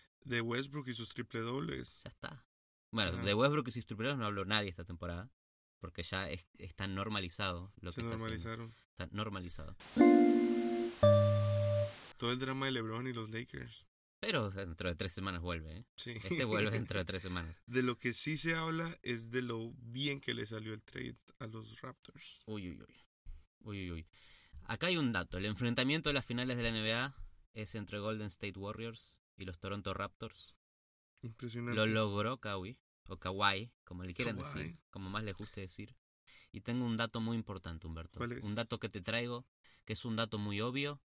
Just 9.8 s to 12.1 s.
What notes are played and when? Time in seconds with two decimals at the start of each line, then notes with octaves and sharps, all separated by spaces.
9.97 A#3 B3 D4 F4
11.03 G#2 D5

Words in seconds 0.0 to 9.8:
De Westbrook y sus triple dobles. Ya está. Bueno, Ajá. de Westbrook y sus tripleros no habló nadie esta temporada. Porque ya es- está normalizado lo Se que está haciendo. normalizaron. Está normalizado.